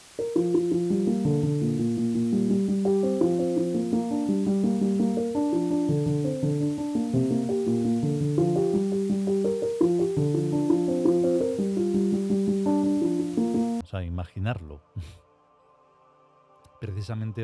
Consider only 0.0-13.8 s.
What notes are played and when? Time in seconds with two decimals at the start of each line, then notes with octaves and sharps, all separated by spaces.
0.19 A#4
0.36 F3
0.54 F3
0.72 F3
0.90 G3
1.07 A#3
1.25 D3
1.43 D3
1.61 A#2
1.79 A#2
1.97 A#2
2.15 A#2
2.32 G3
2.50 G3
2.68 G3
2.85 G4
3.03 C4
3.21 F3
3.39 C4
3.57 F3
3.74 A#3
3.93 A#3
4.11 D4
4.29 G3
4.47 G3
4.64 A#3
4.81 G3
4.99 A#3
5.17 A#4
5.35 D4
5.53 F3
5.71 D4
5.89 D3
6.06 D3
6.24 C4
6.42 D3
6.60 D4
6.78 D4
6.95 A#3
7.13 C3
7.31 A#3
7.49 G4
7.66 A#2
7.85 A#3
8.03 D3
8.20 D3
8.38 F3
8.56 G4
8.73 G3
8.92 G4
9.10 G3
9.27 G4
9.44 A#4
9.62 A#4
9.81 F3
9.99 G4
10.17 D3
10.34 F3
10.52 D4
10.70 F3
10.88 C4
11.05 F3
11.24 C4
11.40 A#4
11.58 G3
11.77 F4
11.94 G3
12.12 G3
12.30 G3
12.48 G3
12.66 D4
12.83 D4
13.01 F3
13.19 F4
13.37 A#3
13.54 A#3